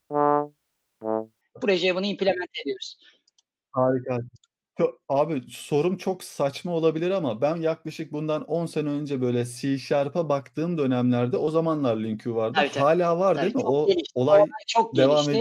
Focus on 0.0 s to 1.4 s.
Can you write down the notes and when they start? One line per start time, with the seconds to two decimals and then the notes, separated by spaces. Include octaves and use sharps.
0.13 D3
1.04 A2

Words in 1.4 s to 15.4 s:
projeye bunu implement ediyoruz. Harika. Abi sorum çok saçma olabilir ama ben yaklaşık bundan 10 sene önce böyle C Sharp'a baktığım dönemlerde o zamanlar Linkü vardı. Tabii, tabii. Hala var tabii, değil mi? O gelişti. olay çok devam gelişti.